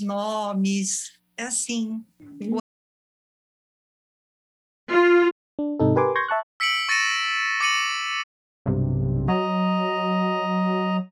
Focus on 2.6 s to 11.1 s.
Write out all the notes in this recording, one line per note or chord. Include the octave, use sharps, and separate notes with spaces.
F4
D4
G#2 C3 D#4 A4
G4 A#4 B4 G#5 C6 D6
C6 C#6 G6 G#6 A#6
E5 A5 C#6 F#6
E6 B6 C#7 D7 F#7
C#6 A6 A#6 C#7 D#7 E7
D6 A6 C#7 D#7 F#7
B1 G2 C3
F#3 D#5 A#5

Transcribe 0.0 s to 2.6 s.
nomes. É assim, o